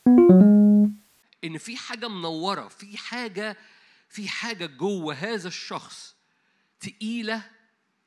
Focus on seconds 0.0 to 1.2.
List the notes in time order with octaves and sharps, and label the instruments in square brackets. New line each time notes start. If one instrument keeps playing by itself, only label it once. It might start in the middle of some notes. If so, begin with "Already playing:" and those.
[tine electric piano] B3
F4
F#3
G#3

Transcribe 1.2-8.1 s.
إن في حاجة منورة في حاجة في حاجة جوه هذا الشخص تقيلة